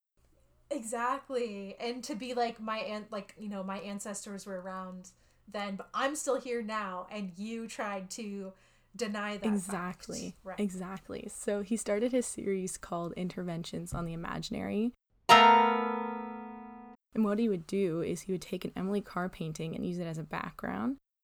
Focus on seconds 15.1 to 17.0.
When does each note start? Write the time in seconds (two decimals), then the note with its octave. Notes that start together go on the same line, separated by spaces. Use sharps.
15.29 A3 B3 A#4 F5 A#5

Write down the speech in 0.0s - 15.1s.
Exactly. And to be like, my aunt, like, you know, my ancestors were around then, but I'm still here now, and you tried to deny that. Exactly. Right. Exactly. So he started his series called Interventions on the Imaginary.